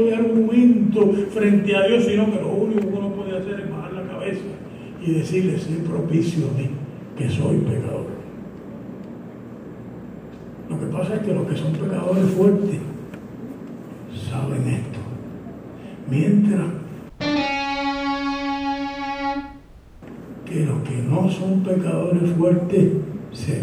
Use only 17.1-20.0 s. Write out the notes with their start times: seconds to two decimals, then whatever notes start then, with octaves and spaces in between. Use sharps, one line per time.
17.21 D4
17.36 C#4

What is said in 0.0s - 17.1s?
de argumento frente a Dios, sino que lo único que uno puede hacer es bajar la cabeza y decirle, sé propicio a mí, que soy pecador. Lo que pasa es que los que son pecadores fuertes saben esto. Mientras